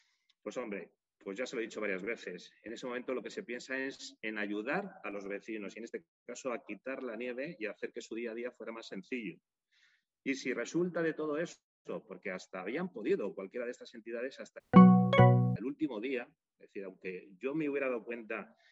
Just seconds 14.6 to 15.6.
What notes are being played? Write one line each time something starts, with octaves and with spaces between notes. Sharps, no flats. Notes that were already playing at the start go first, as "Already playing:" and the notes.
B2 F#3
C#5
B2 F#3 B4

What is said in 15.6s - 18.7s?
el último día, es decir, aunque yo me hubiera dado cuenta